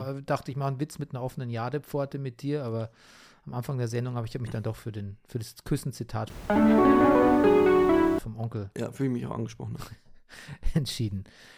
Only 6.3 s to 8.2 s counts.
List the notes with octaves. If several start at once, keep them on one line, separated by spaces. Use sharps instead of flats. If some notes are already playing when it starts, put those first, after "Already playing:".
G#3
A3 D4
F#4
C#4
B3
C#4 D4
B3
D4
F#3 G#4
F#4
E4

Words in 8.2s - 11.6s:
vom Onkel Ja, fühle ich mich auch angesprochen. entschieden.